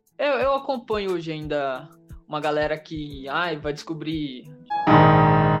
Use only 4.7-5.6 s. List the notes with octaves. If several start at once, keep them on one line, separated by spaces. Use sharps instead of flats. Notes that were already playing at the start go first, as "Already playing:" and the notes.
Already playing: G#5
A#1 G#2 D#3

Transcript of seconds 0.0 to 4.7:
Eu, eu acompanho hoje ainda uma galera que ai, vai descobrir